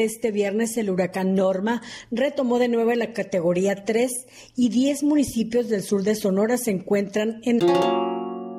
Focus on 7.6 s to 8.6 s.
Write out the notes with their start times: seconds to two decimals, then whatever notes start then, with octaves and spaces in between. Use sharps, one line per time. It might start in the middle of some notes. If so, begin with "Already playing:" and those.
7.61 F3
7.68 C#4
7.75 F#3
7.82 A#3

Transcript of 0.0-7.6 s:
este viernes el huracán Norma retomó de nuevo la categoría 3 y 10 municipios del sur de Sonora se encuentran en